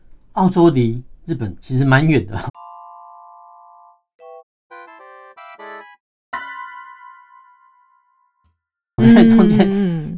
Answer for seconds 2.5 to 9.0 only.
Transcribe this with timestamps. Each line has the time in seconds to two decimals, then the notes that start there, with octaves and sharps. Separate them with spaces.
2.55 F5 A5 B5 C6 D6
4.19 B4 E5 G5 C#6
4.71 F4 B4 G5
4.87 E4 A5 C6
4.99 G4 C5 D5
5.37 E5 F5 G5 B5 D6 E6
5.59 G#3 E4 G#4 A4 D5 B5
5.80 G#5 B5
6.33 B5 C6 F6 F#6 A6 B6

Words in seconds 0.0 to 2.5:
澳洲离日本其实蛮远的，